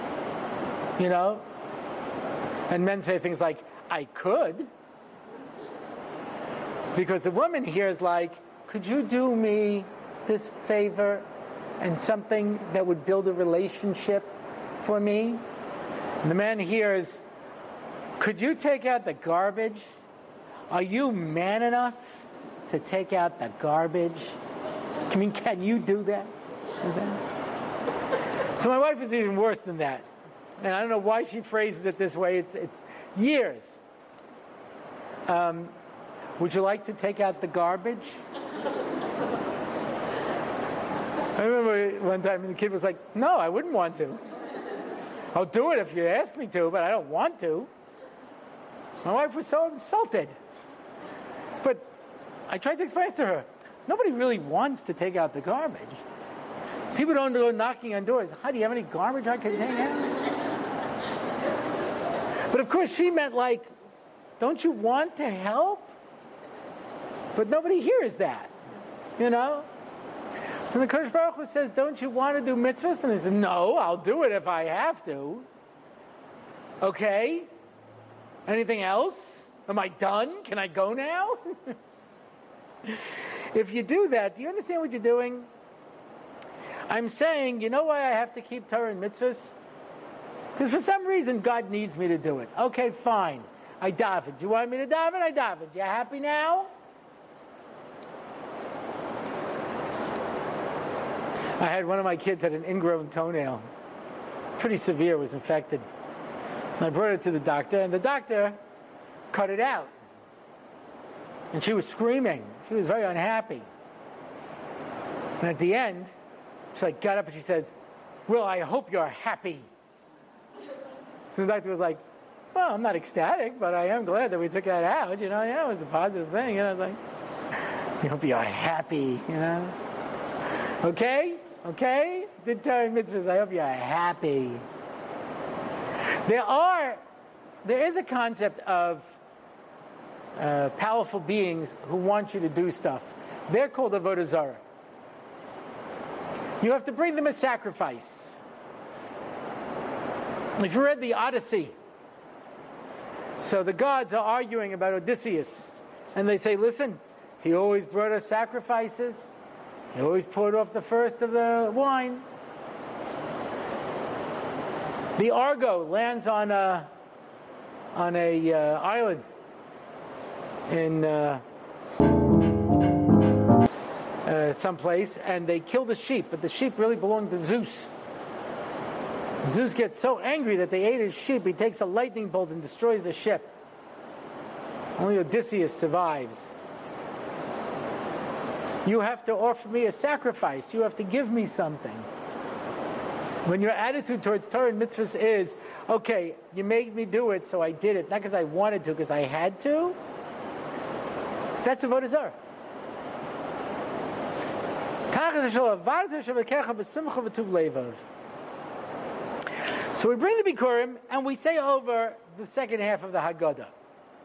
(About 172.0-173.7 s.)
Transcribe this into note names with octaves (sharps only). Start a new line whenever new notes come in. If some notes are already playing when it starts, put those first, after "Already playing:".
Already playing: E2 C#3 E3 A3 D4
G#2 E3 G#3
G2 D3 F3
G#2 E3 G#3 C4
A#2 G3 A#3 D4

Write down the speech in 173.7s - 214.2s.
uh, and they kill the sheep, but the sheep really belong to Zeus. Zeus gets so angry that they ate his sheep, he takes a lightning bolt and destroys the ship. Only Odysseus survives. You have to offer me a sacrifice. You have to give me something. When your attitude towards Torah and mitzvahs is, okay, you made me do it, so I did it, not because I wanted to, because I had to, that's avodah zarah. So we bring the Bikurim and we say over the second half of the Haggadah.